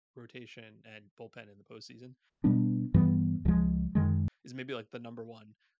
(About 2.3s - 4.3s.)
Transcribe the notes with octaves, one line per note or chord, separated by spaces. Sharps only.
B2 G3 B3 D4
G2 E3 G3 B3
C#2 C#3 F3 G#3
F#2 D#3 G#3